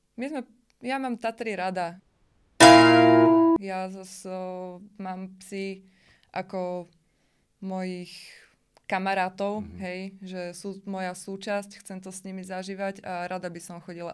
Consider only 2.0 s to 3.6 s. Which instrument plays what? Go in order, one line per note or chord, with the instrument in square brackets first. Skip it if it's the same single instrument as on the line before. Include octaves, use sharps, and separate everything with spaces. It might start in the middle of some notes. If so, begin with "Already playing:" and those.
[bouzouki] A#2 A#4 F5 [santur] E4